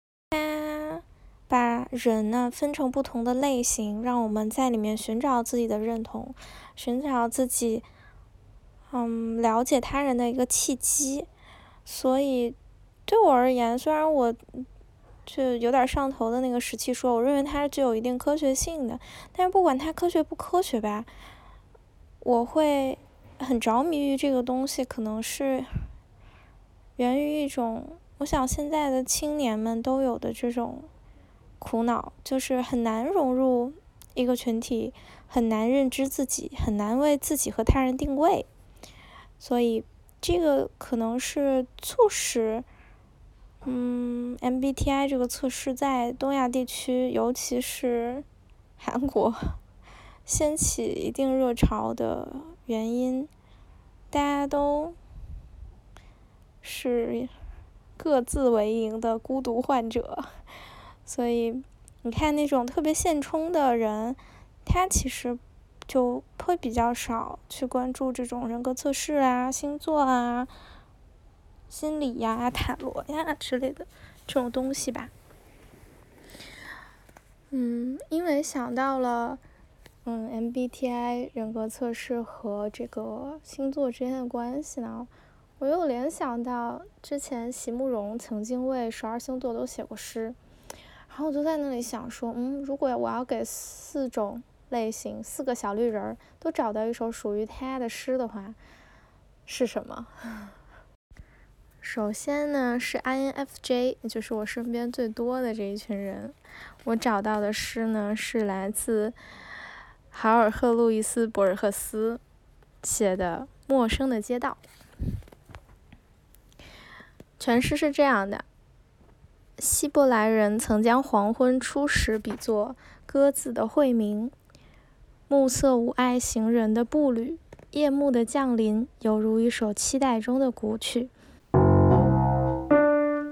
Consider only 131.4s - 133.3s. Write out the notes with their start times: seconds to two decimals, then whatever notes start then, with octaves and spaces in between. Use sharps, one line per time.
131.54 F#1
131.91 C2
132.71 D4